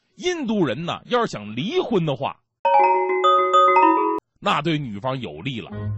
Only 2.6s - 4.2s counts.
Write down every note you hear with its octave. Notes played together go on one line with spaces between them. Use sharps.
C#5 A#5
G#5
F#4 A#5
F#4
F#4
C#5 D#6
F#4
C#5 D#6
F#4
A#5
E4 B5
G#4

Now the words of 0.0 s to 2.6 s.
印度人呢要是想离婚的话，